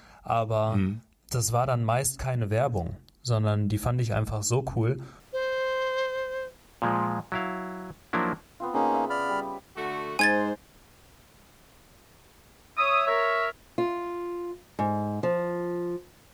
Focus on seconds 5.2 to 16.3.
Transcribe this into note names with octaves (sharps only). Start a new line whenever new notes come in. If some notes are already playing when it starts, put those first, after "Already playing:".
C5
A#2 F3 G#3
F#3 E4 F5
F3 F#3 A#3 D4 E4
B3 C4 F4
C#3 A#3 C#4 D#4
E5 F#5
D5 B5 F6
G3
D3 A3 F#4
G#2 C5 G#5 G#6 A6
C#5 E5 D#6
A#4 C#5 E5
F4
G#2
F3